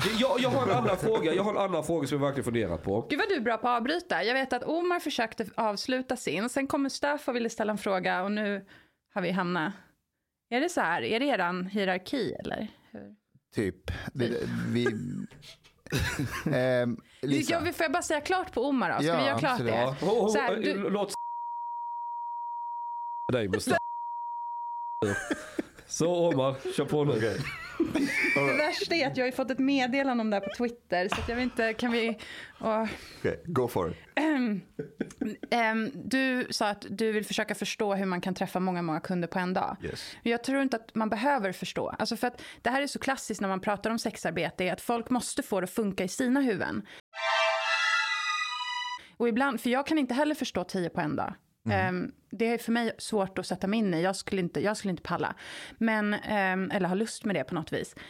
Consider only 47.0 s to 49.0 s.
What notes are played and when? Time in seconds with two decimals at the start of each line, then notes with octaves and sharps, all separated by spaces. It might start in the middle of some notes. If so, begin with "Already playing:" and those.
47.12 E5 G5 A5 A#5 C6 D6
47.55 A5 E6 F6 G#6 B6
48.02 D#6 B6
48.44 B5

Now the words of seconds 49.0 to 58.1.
Och ibland, för jag kan inte heller förstå tio på en dag. Mm. Um, det är för mig svårt att sätta mig in i. Jag skulle inte, jag skulle inte palla. Men, um, eller ha lust med det på något vis.